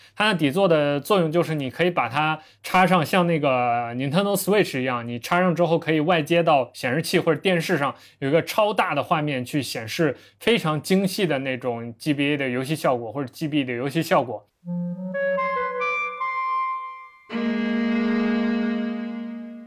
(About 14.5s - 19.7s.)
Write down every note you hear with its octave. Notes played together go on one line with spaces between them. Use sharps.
F3
F#3
C#5
C6
B4
D6
C6
G#3 A#3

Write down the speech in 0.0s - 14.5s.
它的底座的作用就是你可以把它插上，像那个 Nintendo Switch 一样，你插上之后可以外接到显示器或者电视上，有一个超大的画面去显示非常精细的那种 GBA 的游戏效果或者 GB 的游戏效果。